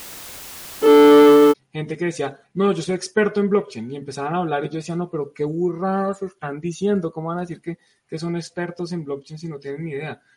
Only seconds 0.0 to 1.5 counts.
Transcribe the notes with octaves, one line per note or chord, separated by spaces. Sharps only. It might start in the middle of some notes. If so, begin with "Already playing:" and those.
D4 A4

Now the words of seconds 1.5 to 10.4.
gente que decía, no, yo soy experto en blockchain, y empezaban a hablar y yo decía, no, pero qué burradas están diciendo, ¿cómo van a decir que, que son expertos en blockchain si no tienen ni idea?